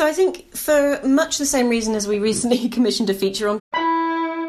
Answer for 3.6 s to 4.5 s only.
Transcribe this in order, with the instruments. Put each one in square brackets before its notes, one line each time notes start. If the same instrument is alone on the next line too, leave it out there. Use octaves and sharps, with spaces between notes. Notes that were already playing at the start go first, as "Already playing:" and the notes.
[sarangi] E4 [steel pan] B5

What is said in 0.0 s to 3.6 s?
So, I think for much the same reason as we recently commissioned a feature on